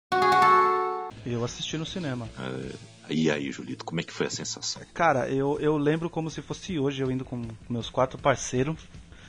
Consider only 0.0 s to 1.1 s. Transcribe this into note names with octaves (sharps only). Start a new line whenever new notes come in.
F#4
G#4
F#4
A4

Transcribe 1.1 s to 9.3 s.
Eu assisti no cinema. Ah, e aí, Julito, como é que foi a sensação? Cara, eu, eu lembro como se fosse hoje, eu indo com meus quatro parceiros,